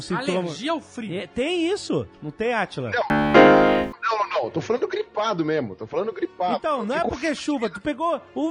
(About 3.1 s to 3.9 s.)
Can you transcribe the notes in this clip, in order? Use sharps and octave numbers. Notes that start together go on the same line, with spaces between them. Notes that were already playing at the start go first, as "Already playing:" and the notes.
Already playing: D2
D#3 G#3 C4 F4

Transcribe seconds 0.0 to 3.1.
sintoma. Alergia ao frio. É, tem isso, não tem, Atila? Não,